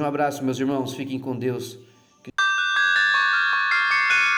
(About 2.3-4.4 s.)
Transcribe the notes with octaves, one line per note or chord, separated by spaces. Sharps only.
D6 G6
F#6
D6 G#6
F#6 A6
C#6
F6
C#6
F6 C7
D6 C#7
F#6 D#7